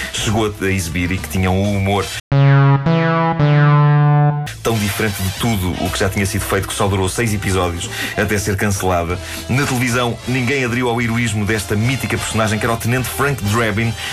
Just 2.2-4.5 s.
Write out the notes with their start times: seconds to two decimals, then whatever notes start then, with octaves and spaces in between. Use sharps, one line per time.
2.32 C#3
2.86 E3
3.39 D3